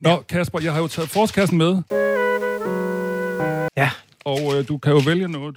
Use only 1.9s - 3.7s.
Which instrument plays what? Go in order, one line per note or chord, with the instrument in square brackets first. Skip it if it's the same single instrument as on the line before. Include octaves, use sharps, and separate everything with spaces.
[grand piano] G#3 [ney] C#5
[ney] B4
B4
A4
[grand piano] F#3 [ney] B4
[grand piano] D#3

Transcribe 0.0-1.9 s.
Nå. Kasper, jeg har jo taget forårskassen med.